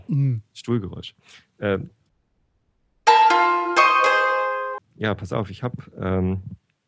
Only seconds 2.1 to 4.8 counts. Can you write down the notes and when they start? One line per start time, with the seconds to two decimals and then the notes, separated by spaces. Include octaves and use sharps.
3.07 A#4 A5 B5
3.30 F4
3.77 C5 D#5 C#6
4.04 G#4 C5